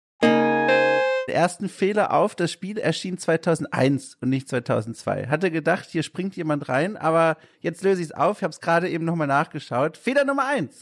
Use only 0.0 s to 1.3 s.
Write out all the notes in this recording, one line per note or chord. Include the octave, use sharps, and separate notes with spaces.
C#3 A#3 D#4 G#5
C5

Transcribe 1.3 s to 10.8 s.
ersten Fehler auf. Das Spiel erschien 2001 und nicht 2002. Hatte gedacht, hier springt jemand rein, aber jetzt löse ich es auf. Ich habe es gerade eben nochmal nachgeschaut. Fehler Nummer eins